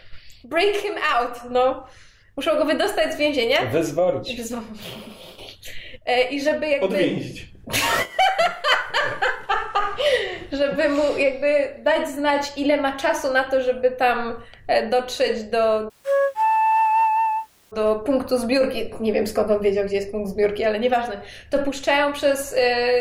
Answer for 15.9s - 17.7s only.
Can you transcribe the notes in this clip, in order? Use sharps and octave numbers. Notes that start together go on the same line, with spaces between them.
C#5
A5